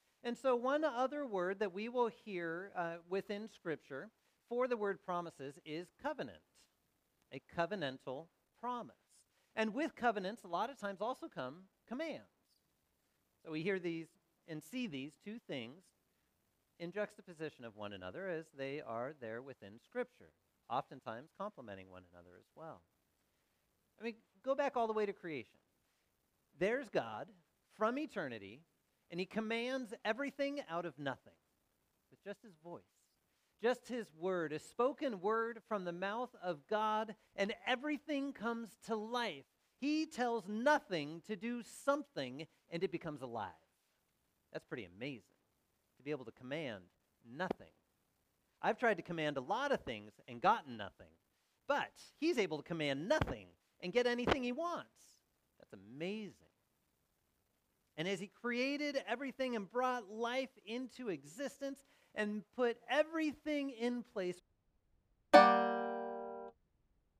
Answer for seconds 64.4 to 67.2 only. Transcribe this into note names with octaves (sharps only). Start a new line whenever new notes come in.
G3 A#3 D5 F#5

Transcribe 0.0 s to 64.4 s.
And so, one other word that we will hear uh, within Scripture for the word promises is covenant, a covenantal promise. And with covenants, a lot of times also come commands. So, we hear these and see these two things in juxtaposition of one another as they are there within Scripture, oftentimes complementing one another as well. I mean, go back all the way to creation. There's God from eternity, and he commands everything out of nothing with just his voice, just his word, a spoken word from the mouth of God, and everything comes to life. He tells nothing to do something, and it becomes alive. That's pretty amazing to be able to command nothing. I've tried to command a lot of things and gotten nothing, but he's able to command nothing and get anything he wants. That's amazing. And as he created everything and brought life into existence and put everything in place